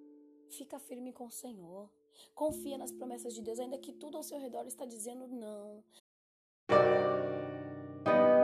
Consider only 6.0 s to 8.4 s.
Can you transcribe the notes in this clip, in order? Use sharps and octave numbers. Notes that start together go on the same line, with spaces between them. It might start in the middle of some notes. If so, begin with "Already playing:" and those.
G2 C3 D#3 F#4 A#4 D5
G3 B3 D#4 D#5